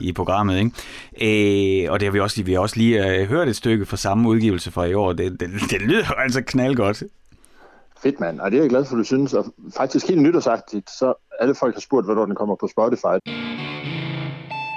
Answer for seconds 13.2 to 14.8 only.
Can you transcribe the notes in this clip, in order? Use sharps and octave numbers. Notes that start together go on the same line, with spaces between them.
D3 A#3
D3 F#4
C#3 E3
A5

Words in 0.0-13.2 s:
i, i programmet. Ikke? Øh, og det har vi også, vi har også lige øh, hørt et stykke fra samme udgivelse fra i år. Det, det, det lyder altså knaldgodt. Fedt, mand. Og det er jeg glad for, du synes. Og faktisk helt nytårsagtigt, så alle folk har spurgt, hvornår den kommer på Spotify.